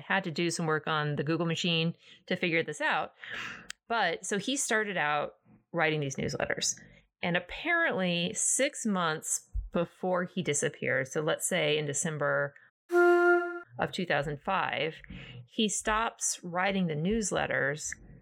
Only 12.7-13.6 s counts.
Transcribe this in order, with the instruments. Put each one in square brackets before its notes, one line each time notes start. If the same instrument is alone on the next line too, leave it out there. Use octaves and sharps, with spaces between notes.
[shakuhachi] F4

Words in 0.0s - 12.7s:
I had to do some work on the Google machine to figure this out. But so he started out writing these newsletters. And apparently, six months before he disappeared, so let's say in December